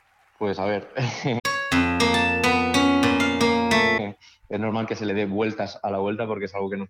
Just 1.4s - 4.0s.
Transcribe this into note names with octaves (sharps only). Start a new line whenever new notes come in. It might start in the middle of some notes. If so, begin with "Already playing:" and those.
C#5
F2
A#3
A5
B3
C#4
A#2
F5
A#3
A3